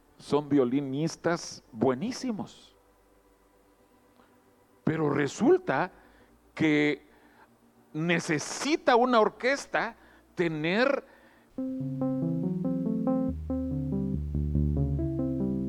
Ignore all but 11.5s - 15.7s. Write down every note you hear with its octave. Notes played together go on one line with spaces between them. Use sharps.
C4
C#3
C4
E3
F#3
C4
A3
C4
D#2
C4
D3
G3
D2
D2
D2
C#3
E4
C4
G3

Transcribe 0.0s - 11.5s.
son violinistas buenísimos. Pero resulta que necesita una orquesta tener